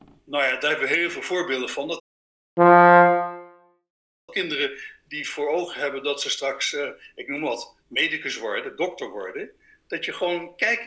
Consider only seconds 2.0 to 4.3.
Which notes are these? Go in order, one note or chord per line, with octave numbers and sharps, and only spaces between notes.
F3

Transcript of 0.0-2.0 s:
Nou ja, daar hebben we heel veel voorbeelden van. Dat